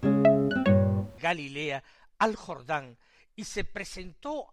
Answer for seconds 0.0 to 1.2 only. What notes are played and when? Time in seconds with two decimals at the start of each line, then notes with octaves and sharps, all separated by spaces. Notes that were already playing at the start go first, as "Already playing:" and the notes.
0.03 C#3 G#3 C#4
0.25 E5
0.51 C4 C#4 F#6
0.66 G2 A#2 C#5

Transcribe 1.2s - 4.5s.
Galilea al Jordán y se presentó